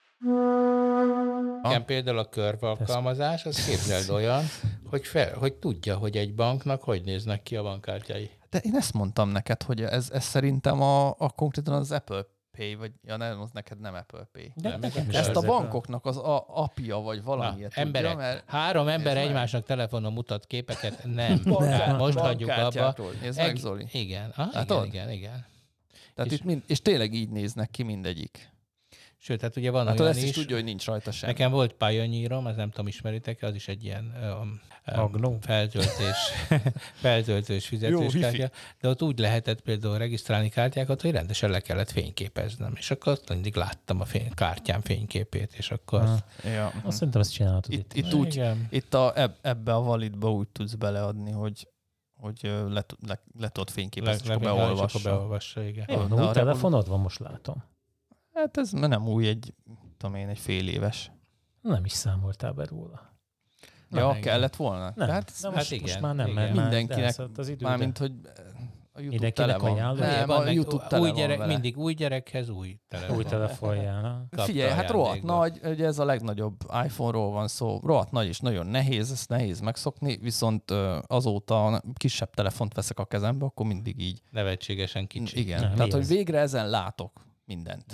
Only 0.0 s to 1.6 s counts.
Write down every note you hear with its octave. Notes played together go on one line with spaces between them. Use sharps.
B3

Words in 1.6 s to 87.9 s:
nekem például a körv alkalmazás, az képzeld olyan, hogy, fel, hogy tudja, hogy egy banknak hogy néznek ki a bankkártyái. De én ezt mondtam neked, hogy ez, ez szerintem a, a konkrétan az Apple Pay, vagy ja, nem, az neked nem Apple Pay. De Nem, nekem Ezt a bankoknak az a, apja, vagy valami Na, tudja, emberek, mert három ember meg. egymásnak telefonon mutat képeket, nem. Bank- Tehát most hagyjuk abba. Nézd meg, Zoli. Igen, ah, igen, igen, igen. Tehát És- itt mind, és tényleg így néznek ki mindegyik. Sőt, hát ugye van Hát olyan ezt is is, tudja, hogy nincs rajta sem. Nekem volt Pioneerom, az nem tudom, ismeritek az is egy ilyen um, feltöltés, feltöltős Jó, fizetőskártya, de ott úgy lehetett például regisztrálni kártyákat, hogy rendesen le kellett fényképeznem, és akkor azt mindig láttam a fény, kártyám fényképét, és akkor Aha. azt, Ja. Azt szerintem azt csinálhatod Itt, itt. itt úgy, Igen. itt a, eb, ebbe a validba úgy tudsz beleadni, hogy hogy le, le, le tudod fényképezni, le, és akkor le, és beolvassa. akkor beolvassa, igen. Jó, no, új telefonod van, most látom. Hát ez nem új, egy, tudom én, egy fél éves. Nem is számoltál be róla. Na, ja, igen. kellett volna? Nem, De hát, hát na hát most, igen, most már nem, igen. mert már Mindenkinek- elszaladt az idő. Mármint, de hogy a YouTube Mindenkinek tele van. ajánlom. Nem, van a YouTube tele új van gyerek, vele. mindig új gyerekhez új telefon. új telefonján. Kapta Figyelj, hát rohadt nagy, ugye ez a legnagyobb iPhone-ról van szó, rohadt nagy és nagyon nehéz, ezt nehéz megszokni, viszont azóta kisebb telefont veszek a kezembe, akkor mindig így. Nevetségesen kicsi. Igen, Nem, tehát hogy végre ezen látok mindent.